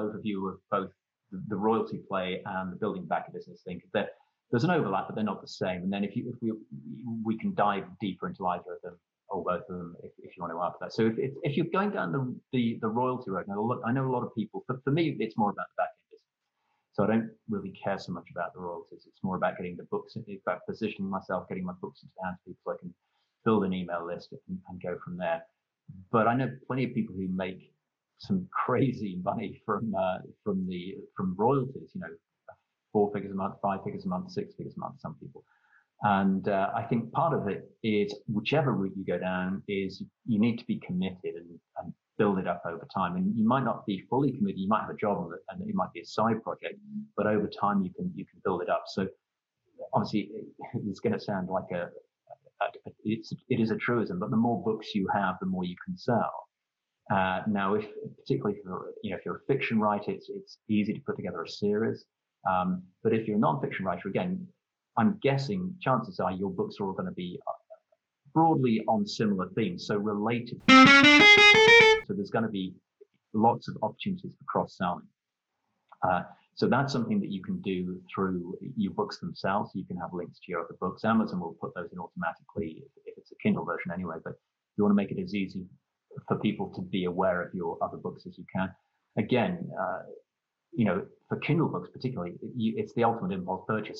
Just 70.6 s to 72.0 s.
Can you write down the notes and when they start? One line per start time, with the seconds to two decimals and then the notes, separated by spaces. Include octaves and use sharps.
70.69 C4
70.87 C#4
71.04 D4
71.21 G#4
71.38 G#4
71.55 A4
71.68 A#4
71.81 A4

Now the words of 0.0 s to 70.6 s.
overview of both the, royalty play and the building back a business thing, that there's an overlap, but they're not the same. And then if you if we we can dive deeper into either of them or both of them if, if you want to add that. So if, if, if, you're going down the, the, the royalty road, now I know a lot of people, for, for me, it's more about the back end. So I don't really care so much about the royalties. It's more about getting the books, in fact, positioning myself, getting my books into the hands of people so I can build an email list and, and go from there. But I know plenty of people who make some crazy money from, uh, from the, from royalties, you know, four figures a month, five figures a month, six figures a month, some people. And uh, I think part of it is whichever route you go down is you need to be committed and, and, build it up over time. And you might not be fully committed. You might have a job and it might be a side project, but over time you can, you can build it up. So obviously it's going to sound like a, a, a it's, it is a truism, but the more books you have, the more you can sell. Uh, now, if particularly if you're, you know, if you're a fiction writer, it's, it's easy to put together a series. Um, but if you're a non-fiction writer, again, I'm guessing chances are your books are all going to be uh, broadly on similar themes, so related.